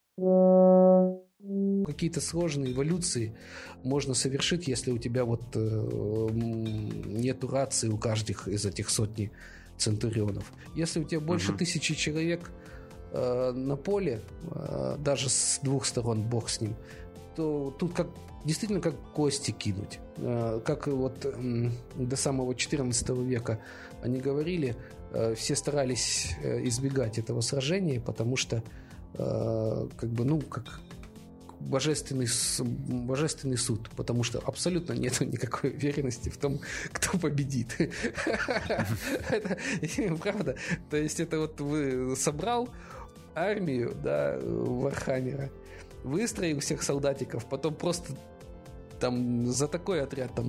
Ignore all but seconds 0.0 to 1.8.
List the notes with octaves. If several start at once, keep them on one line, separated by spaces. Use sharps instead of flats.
F#3
G3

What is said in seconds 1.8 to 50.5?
какие-то сложные эволюции можно совершить, если у тебя вот э, нету рации у каждых из этих сотни центурионов. Если у тебя больше угу. тысячи человек э, на поле, э, даже с двух сторон, бог с ним, то тут как действительно как кости кинуть. Э, как вот до самого 14 века они говорили, все старались э, избегать этого сражения, потому что как бы, ну, как божественный, божественный суд, потому что абсолютно нет никакой уверенности в том, кто победит. Правда. То есть это вот ты собрал армию, да, Warhammer а, выстроил всех солдатиков, потом просто там за такой отряд там